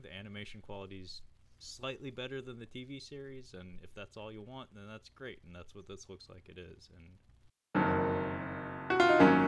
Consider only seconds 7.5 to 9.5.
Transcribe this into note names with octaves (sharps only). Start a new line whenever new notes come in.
F#1 F2 D#3 F#3 A#3
F#4
F4
D#4
G#1 F#2 D#3 F#3 A#3 C#4